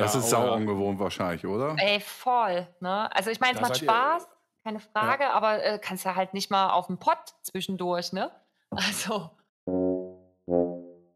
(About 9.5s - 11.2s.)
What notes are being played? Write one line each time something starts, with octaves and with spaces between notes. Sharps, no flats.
F#2
F2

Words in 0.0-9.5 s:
Das ist oh, sau ja. ungewohnt wahrscheinlich, oder? ey, voll. Ne? Also ich meine, es macht Spaß, keine Frage, aber äh, kannst ja halt nicht mal auf den Pott zwischendurch, ne? Also,